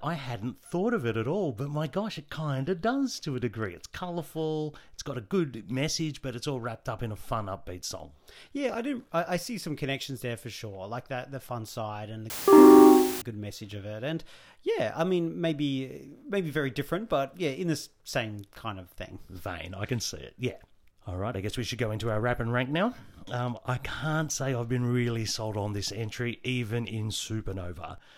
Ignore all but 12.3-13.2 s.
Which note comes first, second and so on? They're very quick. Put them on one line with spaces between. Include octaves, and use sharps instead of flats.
G4 D#4 C4 F#4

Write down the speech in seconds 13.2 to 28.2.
good message of it, and yeah, I mean maybe maybe very different, but yeah, in this same kind of thing. Vein, I can see it, yeah. All right, I guess we should go into our wrap and rank now. Um, I can't say I've been really sold on this entry, even in Supernova.